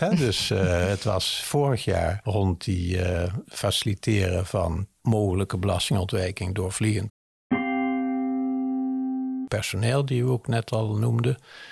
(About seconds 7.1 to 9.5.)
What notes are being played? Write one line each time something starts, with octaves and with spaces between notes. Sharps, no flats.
C4 G4 F5 C6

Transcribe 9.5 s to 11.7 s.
personeel, die u ook net al noemde.